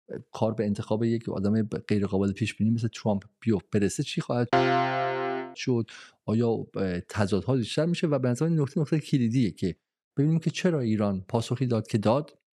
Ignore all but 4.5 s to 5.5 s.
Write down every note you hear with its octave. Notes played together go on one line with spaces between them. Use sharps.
C3 F4 F5